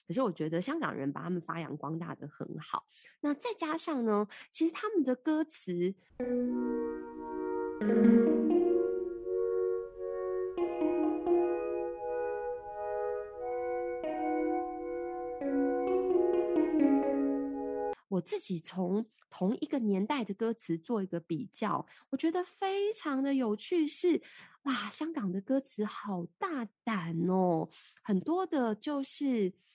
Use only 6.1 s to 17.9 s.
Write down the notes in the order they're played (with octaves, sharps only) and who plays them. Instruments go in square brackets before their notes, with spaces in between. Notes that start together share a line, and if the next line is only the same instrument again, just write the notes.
[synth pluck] B3
[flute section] D#4 F#4 A#4
D#4 F#4 A#4
[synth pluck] G#3 [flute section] F#4 A#4 C#5
[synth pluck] A#3
G#3
A#3
D#4
[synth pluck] F4 [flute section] F#4 A#4 C#5
[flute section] F#4 A#4 C#5
F#4 A#4 C#5
[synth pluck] F4 [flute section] G#4 B4 D#5 G#5
[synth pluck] D#4
F4
[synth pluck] F4 [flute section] G#4 B4 D#5 G#5
[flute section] G#4 B4 D#5 G#5
G#4 B4 D#5 G#5
F4 B4 F#5
[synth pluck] D#4 [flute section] F4 B4 F#5
[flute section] F4 B4 F#5
[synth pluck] C#4 [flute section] F4 B4 F#5
[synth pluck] F#4
[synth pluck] F4 [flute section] G#4 B4 D#5 G#5
[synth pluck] F4
D#4
[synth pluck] C#4 [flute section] G#4 B4 D#5 G#5
[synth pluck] C#4
[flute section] G#4 B4 D#5 G#5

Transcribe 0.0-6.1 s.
可是我觉得香港人把他们发扬光大得很好。那再加上呢，其实他们的歌词，